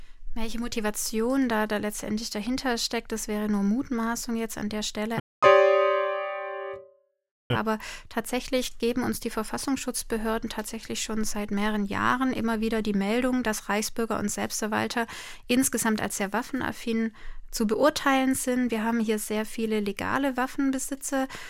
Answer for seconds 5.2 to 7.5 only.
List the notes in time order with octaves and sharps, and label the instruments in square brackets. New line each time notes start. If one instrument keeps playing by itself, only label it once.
[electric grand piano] G4 C#5 D5 C6 D#6